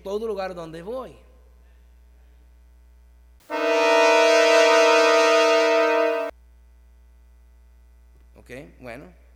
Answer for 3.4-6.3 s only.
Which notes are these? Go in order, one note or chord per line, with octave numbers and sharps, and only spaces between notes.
D4 D#4 A#4 B4 D#5 E5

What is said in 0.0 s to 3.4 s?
todo lugar donde voy.